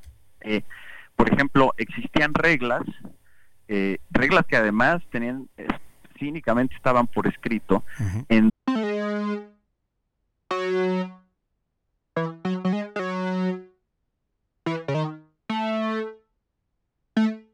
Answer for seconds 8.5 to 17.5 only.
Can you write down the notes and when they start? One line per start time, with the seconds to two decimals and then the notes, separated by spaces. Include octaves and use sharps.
8.67 C4
8.75 A3
8.83 G#3
10.51 F#3
12.16 E3
12.45 F#3
12.65 F#3
12.73 G#3
12.96 G#3
12.99 F#3
14.66 E3
14.88 C#3
14.95 D#3
15.49 A3
17.17 A3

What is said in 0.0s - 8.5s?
Eh, por ejemplo, existían reglas, eh, reglas que además tenían cínicamente estaban por escrito, en